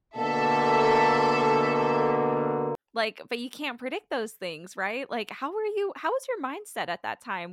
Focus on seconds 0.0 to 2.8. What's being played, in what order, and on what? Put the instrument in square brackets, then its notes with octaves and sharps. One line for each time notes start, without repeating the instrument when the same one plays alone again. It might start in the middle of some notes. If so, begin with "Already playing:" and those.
[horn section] B2 D3 A#3 [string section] A4 E5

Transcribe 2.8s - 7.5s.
Like, but you can't predict those things, right? Like, how were you? How was your mindset at that time?